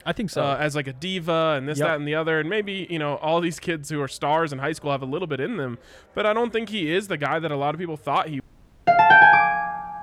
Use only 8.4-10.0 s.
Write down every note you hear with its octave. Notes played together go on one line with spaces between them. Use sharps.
F5
A5
G5
G#5
D6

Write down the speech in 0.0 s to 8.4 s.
I think so. Uh, as like a diva and this, Yep. that, and the other, and maybe you know all these kids who are stars in high school have a little bit in them, but I don't think he is the guy that a lot of people thought he